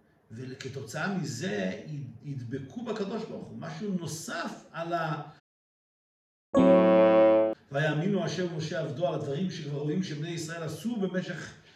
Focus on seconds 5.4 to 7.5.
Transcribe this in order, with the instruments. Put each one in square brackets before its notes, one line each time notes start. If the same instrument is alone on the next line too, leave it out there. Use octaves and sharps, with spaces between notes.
[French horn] A2 [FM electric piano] F#3 C4 C#5